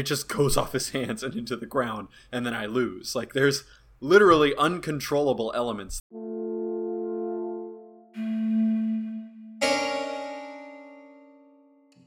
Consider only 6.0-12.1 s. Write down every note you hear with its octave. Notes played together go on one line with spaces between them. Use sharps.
A3 F4
A3
C#4 D4 A#4 C#5 D#5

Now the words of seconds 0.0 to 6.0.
just goes off his hands and into the ground, and then I lose. Like, there's literally uncontrollable elements